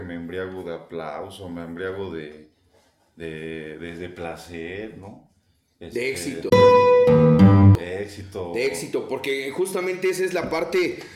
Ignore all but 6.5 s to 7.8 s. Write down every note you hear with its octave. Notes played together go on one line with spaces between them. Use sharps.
B4
D#2
G2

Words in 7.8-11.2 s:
De éxito. De éxito, porque justamente esa es la parte